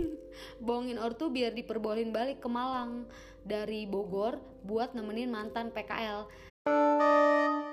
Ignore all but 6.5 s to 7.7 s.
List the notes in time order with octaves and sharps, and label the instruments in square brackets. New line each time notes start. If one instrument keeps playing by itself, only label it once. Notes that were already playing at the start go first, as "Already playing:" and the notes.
[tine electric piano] D4 [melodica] A4
[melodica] D5 D#5